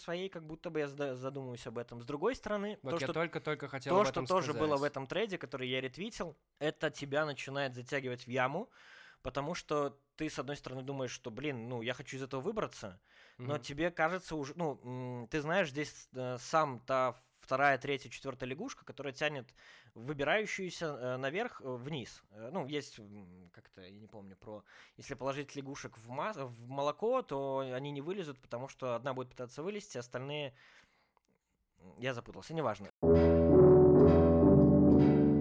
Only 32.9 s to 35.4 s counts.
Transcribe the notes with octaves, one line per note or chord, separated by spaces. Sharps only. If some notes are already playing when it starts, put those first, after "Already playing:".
E2
D3 F#3
E2
D3 G3 D4
D2